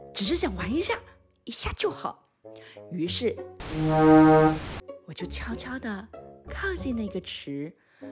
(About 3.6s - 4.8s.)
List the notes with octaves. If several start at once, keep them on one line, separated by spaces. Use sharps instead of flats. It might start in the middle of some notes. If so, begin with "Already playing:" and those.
D#3